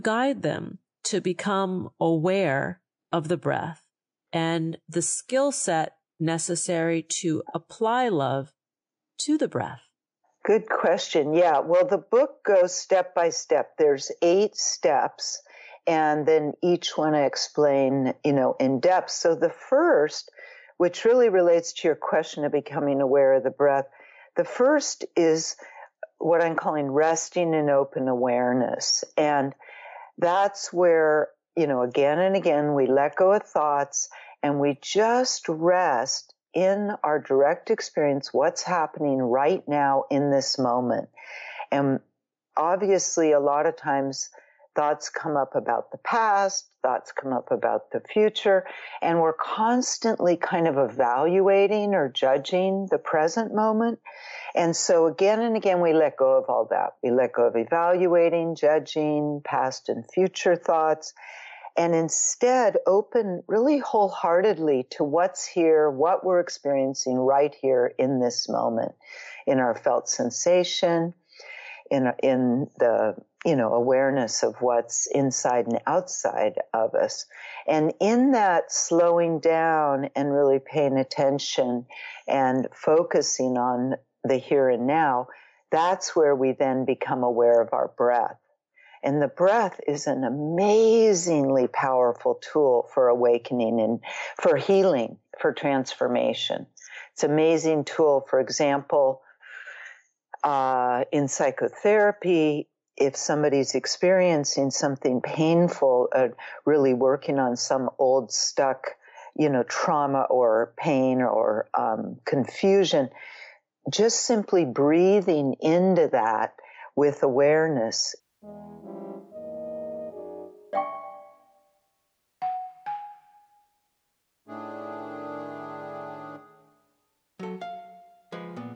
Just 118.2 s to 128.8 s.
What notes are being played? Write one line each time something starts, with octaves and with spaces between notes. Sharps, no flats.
E2 G#3
F3 G3 G#3 C#4 E4
E2 G#2 A#3 D#5
F#2 D#4 F#4 G#4 D5
D5 E5 G5 G#5 C#6
F#5
G#5
A2 D#3 A3 D4 G#4
F#3 A4
F5
F3 G#3 B4
A#2 B3